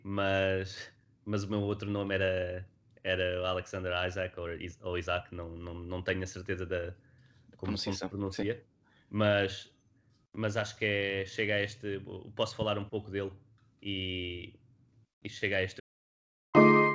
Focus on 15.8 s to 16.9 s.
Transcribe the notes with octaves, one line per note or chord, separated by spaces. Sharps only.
D3 A3 D#4 F4 G#4 C6 D6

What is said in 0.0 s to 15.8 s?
mas, mas o meu outro nome era, era Alexander Isaac ou, ou Isaac, não, não, não tenho a certeza da, de como, como se pronuncia, sim. mas mas acho que é, chega a este. Posso falar um pouco dele e, e chega a este